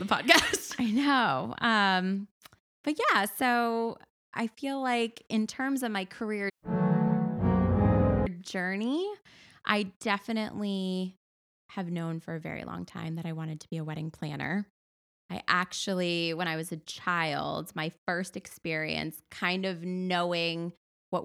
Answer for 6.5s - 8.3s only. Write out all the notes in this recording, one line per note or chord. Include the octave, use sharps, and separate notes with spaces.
D#3 E3 F#3 A3
B1 F#2 C3 F#3 A#3
B1 E2 G#2 D3 G#3 C4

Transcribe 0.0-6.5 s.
the podcast. I know. Um, but yeah, so I feel like in terms of my career